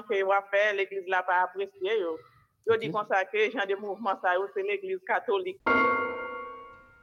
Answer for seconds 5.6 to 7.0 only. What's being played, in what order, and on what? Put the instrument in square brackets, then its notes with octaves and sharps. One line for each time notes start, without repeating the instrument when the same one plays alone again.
[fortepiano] C4 A#4 B4 [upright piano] C#6 F6 C7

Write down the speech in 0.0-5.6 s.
que va faire, l'église n'a pas apprécié. Yo, yo comme ça que genre de mouvements, ça, yo, c'est l'église catholique